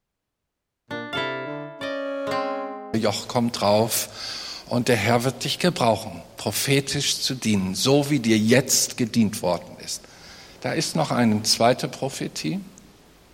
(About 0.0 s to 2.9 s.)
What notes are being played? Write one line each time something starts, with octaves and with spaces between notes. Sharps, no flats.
A#2 D4
C3 E4 A4 F5
D3
C#4 D5 D#5
G#3 C4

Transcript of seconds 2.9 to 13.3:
Joch kommt drauf. Und der Herr wird dich gebrauchen, prophetisch zu dienen, so wie dir jetzt gedient worden. Da ist noch eine zweite Prophetie.